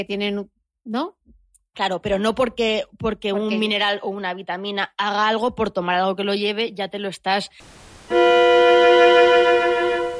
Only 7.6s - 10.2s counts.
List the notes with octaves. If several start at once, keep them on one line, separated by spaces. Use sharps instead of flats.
F4 B4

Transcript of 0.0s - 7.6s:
tienen, ¿no? Claro, pero no porque, porque, Porque- un mineral o una vitamina haga algo por tomar algo que lo lleve, ya te lo estás